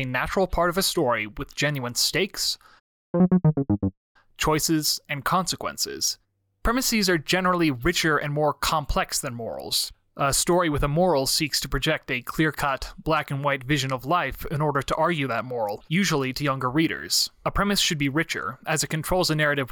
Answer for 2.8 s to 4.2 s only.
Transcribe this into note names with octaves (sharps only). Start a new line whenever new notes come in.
F3
F#3
F#3
D#3
C#3
G#2
G2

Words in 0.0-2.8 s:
natural part of a story with genuine stakes,